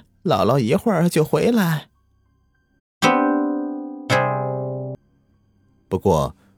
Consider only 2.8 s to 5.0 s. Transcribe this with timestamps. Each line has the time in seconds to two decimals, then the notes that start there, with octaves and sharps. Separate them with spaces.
3.02 B3 C4 D4 G4
4.10 C3 G3 C4 G#4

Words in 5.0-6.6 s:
不过